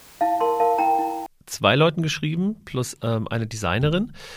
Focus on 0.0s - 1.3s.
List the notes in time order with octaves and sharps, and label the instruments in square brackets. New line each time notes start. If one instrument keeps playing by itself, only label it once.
[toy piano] E4 F5 A5
A#4 A5 C6
A#4 F5 A5
E4 G5 A#5
E4